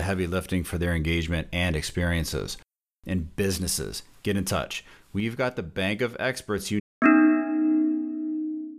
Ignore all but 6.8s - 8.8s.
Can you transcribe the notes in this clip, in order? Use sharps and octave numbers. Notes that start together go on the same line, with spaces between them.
B3 C#4 D#4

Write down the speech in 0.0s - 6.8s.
heavy lifting for their engagement and experiences. And businesses, get in touch. We've got the bank of experts you